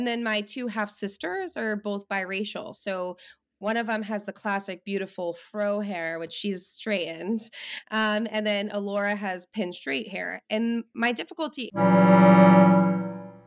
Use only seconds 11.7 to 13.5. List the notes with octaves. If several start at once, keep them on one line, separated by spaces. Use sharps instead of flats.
A#2 E3 F#3 G3 C#4 E4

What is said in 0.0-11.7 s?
then my two half sisters are both biracial. So one of them has the classic beautiful fro hair, which she's straightened. Um, and then Alora has pin straight hair. And my difficulty